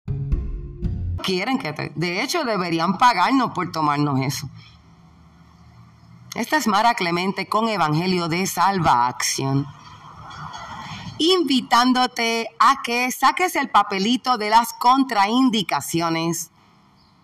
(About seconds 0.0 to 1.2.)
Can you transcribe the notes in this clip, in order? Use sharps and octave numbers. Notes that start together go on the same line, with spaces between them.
C#3
F4
F2 F3